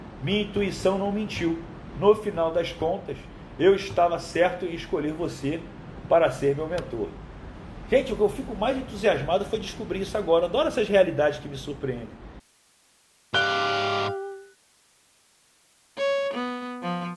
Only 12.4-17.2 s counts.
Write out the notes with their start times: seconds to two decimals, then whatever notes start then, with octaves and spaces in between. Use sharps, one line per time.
13.34 G#2 G4 D5 F5 F#6 G7
15.97 C#5
16.33 B3
16.83 F3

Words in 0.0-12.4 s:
Minha intuição não mentiu. No final das contas, eu estava certo em escolher você para ser meu mentor. Gente, o que eu fico mais entusiasmado foi descobrir isso agora. Adoro essas realidades que me surpreendem.